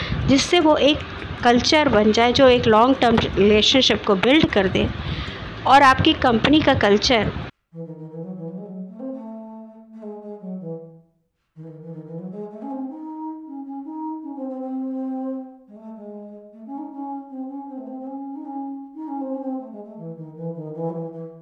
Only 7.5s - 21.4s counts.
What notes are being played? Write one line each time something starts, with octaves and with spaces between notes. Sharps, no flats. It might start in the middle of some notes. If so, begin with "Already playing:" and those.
E3
D#3
D#3
E3
F#3
E3
F#3
G#3
F#3
A3
C4
A3
A3
G#3
G#3
F#3
E3
D#3
E3
D#3
E3
D#3
E3
F#3
G#3
A3
C#4
C4
D#4
C#4
C#4
D#4
C#4
C4
C4
C4
G#3
A3
G#3
A3
C#4
D#4
C#4
C4
C#4
C4
A3
C4
C4
C#4
D#4
C#4
D#4
C#4
C4
C#4
C4
A3
G#3
A3
E3
D#3
E3
D#3
E3
F#3
E3
E3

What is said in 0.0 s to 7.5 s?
जिससे वो एक कल्चर बन जाए, जो एक लॉन्ग टर्म रिलेशनशिप को बिल्ड कर दे। और आपकी कंपनी का कल्चर